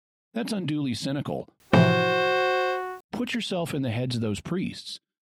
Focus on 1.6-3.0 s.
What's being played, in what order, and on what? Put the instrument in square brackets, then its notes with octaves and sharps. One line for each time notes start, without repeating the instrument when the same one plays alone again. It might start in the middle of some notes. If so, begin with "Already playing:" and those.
[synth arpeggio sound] A2 C3 E3 [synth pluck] F3 E4 [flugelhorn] F#4 [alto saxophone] C5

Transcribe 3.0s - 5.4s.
Put yourself in the heads of those priests.